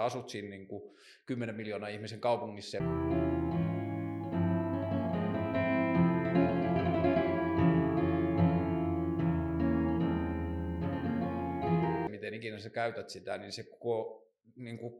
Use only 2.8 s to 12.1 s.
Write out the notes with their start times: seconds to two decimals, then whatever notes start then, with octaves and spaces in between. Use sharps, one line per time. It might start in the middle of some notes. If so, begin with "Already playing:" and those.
Already playing: E2 C3 E3 E4 G4
3.10 C#4 F4
3.51 G#2 E3 C#4 F4
4.23 C#4
4.32 G2 F3 C4 E4
4.73 C#4
4.82 E4
4.91 A#3 C#4
5.09 C#4
5.13 G#2 F3 G#3 C4
5.34 C4 E4
5.54 C4 E4
5.94 F2 C3 F3
6.25 E4
6.35 C#4 F4
6.48 C#4 F4
6.62 E4 G4
6.76 F2 E3 G4
6.85 F4
6.94 E4
7.04 C#4 F4
7.16 E4 G4
7.57 F2 C#3 E3
7.97 C#4 F4
8.37 F2 E3 C#4 F4
9.19 E2 C#3 E3
9.59 A#3 C#4
9.88 C#4
10.00 E2 C#3 F3 G#3 C4
10.81 F2 C#3 F3 C#4
10.92 C4
11.04 A#3 C#4
11.21 C#4 F4
11.62 F2 E3 F4 G#4
11.82 G4 A#4